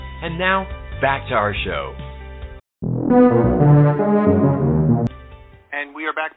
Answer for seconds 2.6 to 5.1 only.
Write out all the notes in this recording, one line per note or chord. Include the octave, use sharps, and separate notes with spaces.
E1
B3
A#2
B1
D3
G#3
F#2
C#3
D#2
A#2